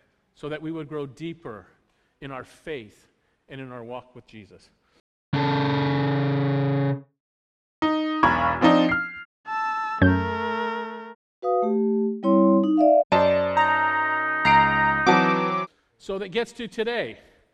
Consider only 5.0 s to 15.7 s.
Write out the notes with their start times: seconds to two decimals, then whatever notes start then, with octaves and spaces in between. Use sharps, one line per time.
5.34 C#3 A4
7.82 D#4
8.23 E1 B1 A#5 B5 C#6 G#6
8.61 F3 C4 D4 D#4
8.89 F6 C7
9.47 A5 E6
10.01 F#2 A3 C#4 A#4 G6
11.42 F#4 B4 F5 D#6
11.62 A3 G4
12.23 G3 C4 E4 C#5 C6
12.64 D#4
12.77 D5 E5 F5
13.12 F#2 C5 D5 D#5 A5
13.57 D#4 A#5
14.45 C#2 A#5 C7 D7
15.06 E3 F#3 C4 F#4 B4 A5 D6